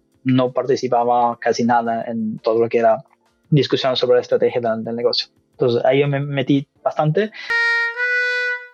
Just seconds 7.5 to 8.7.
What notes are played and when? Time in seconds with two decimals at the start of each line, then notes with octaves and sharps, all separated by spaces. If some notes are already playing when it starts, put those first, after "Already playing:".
Already playing: A#4
7.96 B4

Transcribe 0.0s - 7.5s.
no participaba casi nada en todo lo que era discusión sobre la estrategia del, del, negocio. Entonces ahí yo me metí bastante